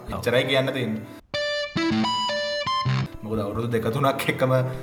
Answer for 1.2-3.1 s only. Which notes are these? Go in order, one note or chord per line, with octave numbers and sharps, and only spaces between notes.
D5
E4
A2
B5
D5
C6
C2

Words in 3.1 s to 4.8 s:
මොකද අවුරුදු දෙක තුනක් එක්කම